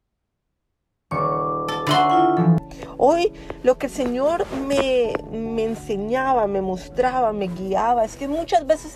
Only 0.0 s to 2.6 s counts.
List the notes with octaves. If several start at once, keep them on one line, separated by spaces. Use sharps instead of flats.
D#1 C#6 D6
A4
D3 F#4 B4 E5 C6
E4 F4 F#5
E3 F3 A4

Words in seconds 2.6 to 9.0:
Hoy lo que el Señor me, me, enseñaba, me mostraba, me guiaba, es que muchas veces